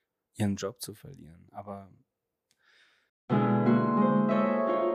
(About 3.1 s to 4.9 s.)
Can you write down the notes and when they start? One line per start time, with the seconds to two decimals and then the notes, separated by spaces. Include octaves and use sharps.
3.29 B2 D3 G#3 E4 G#4
3.65 A#3 F#4 C6
3.97 G#3 C5
4.29 G#4 A4 C#5 D#5 E5
4.67 D#4 F4 C#5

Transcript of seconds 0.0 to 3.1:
ihren Job zu verlieren. Aber